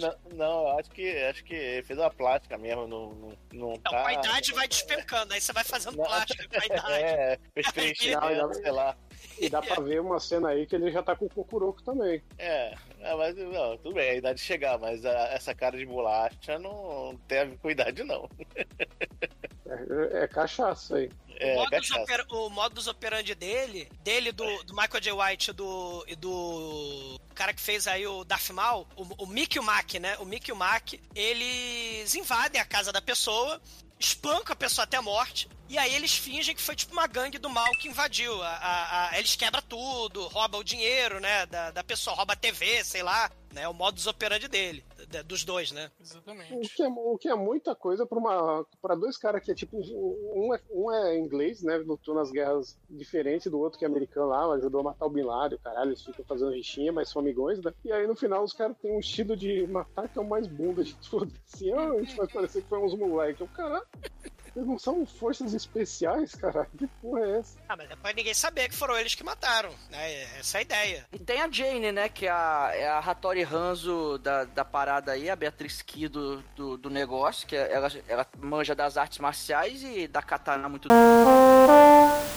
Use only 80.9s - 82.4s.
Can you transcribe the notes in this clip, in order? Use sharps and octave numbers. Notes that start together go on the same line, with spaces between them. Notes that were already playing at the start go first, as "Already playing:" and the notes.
Already playing: A#3
C4
D4